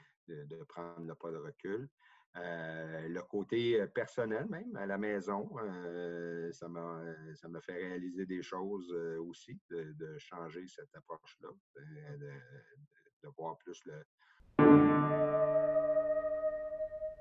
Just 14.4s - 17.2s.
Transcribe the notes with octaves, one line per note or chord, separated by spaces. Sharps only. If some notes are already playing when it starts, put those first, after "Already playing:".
D3 D#5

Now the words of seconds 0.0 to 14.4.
de, prendre le pas de recul. Euh, le côté personnel même, à la maison, euh, ça m'a fait réaliser des choses euh, aussi, de, changer cette approche-là, de, voir plus le,